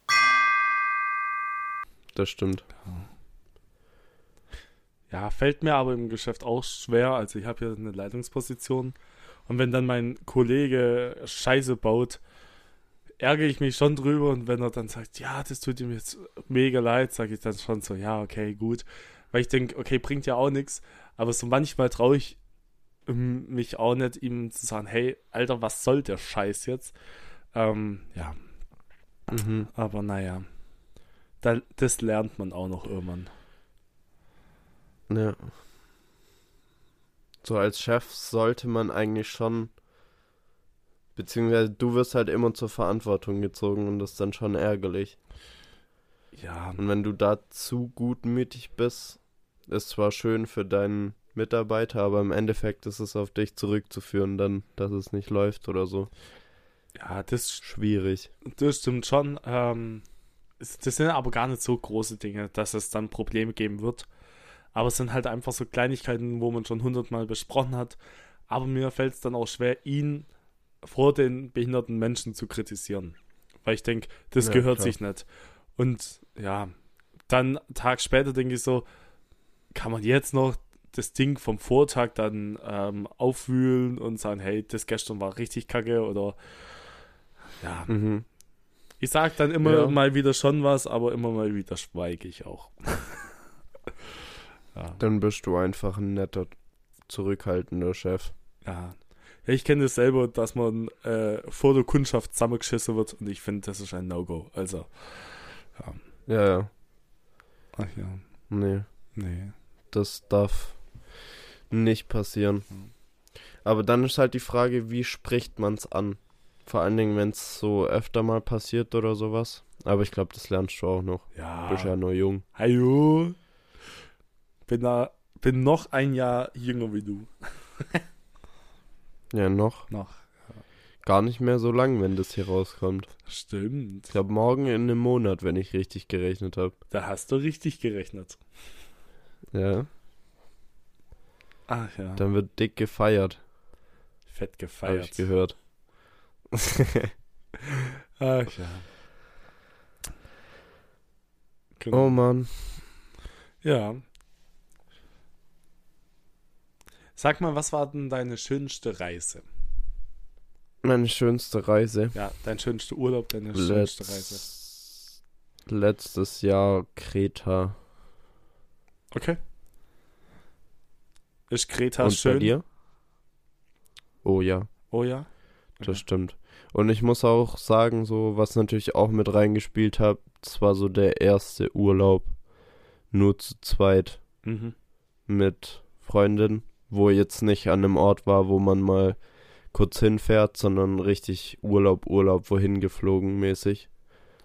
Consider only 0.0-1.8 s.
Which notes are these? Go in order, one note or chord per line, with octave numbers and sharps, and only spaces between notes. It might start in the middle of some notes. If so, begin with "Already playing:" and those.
D6 G6 B6 C7 D#7